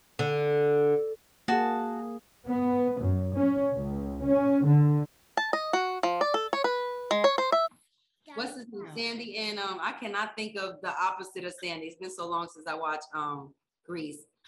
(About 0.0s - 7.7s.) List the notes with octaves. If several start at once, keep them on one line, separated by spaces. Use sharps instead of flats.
D3
A#3 F#4 G#4 A5
B3
F#2
C#4
C#2
C#4
D3
A5
D#5
F#4
F3
D5
A4
C#5
B4
G#3
C#5
C5
E5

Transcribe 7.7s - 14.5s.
what's his name? Sandy and um I cannot think of the opposite of Sandy. It's been so long since I watched um Grease.